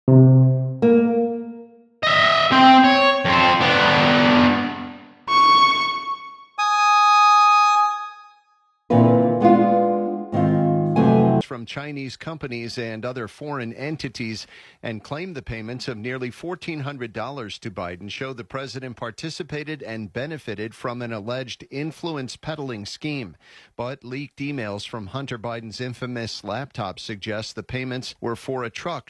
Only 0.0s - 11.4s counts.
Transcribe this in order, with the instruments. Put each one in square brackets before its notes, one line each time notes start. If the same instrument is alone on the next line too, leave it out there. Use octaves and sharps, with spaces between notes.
[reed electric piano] C3
[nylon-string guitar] A#3
[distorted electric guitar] D#5 E5
C4 G5
C#5
F2 C4
B3 D4
[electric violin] C#6
[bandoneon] G#5 D#6
[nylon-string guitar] A#2 D3 E3 C4 F4 B4
G#3 B3 D4 F4
G#2 D#3 C4 F4
F2 C3 E3 F#3 A3 G#5